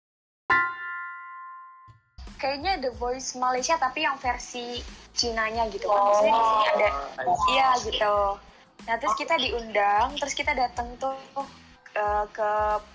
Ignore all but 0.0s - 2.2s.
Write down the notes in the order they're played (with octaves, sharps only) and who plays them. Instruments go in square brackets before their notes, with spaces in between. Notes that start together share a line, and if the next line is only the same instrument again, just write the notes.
[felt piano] C6 F6 A6 B6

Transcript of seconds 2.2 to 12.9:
kayaknya The Voice Malaysia tapi yang versi Cinanya gitu kan. Maksudnya di sini ada, Oh, iya gitu. Nah terus kita diundang, terus kita datang tuh eh, ke